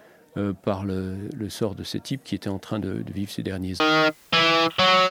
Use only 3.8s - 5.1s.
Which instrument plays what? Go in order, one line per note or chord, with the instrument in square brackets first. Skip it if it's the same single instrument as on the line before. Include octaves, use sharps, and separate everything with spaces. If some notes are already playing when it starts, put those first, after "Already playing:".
Already playing: [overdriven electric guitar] D#3
E3
F#3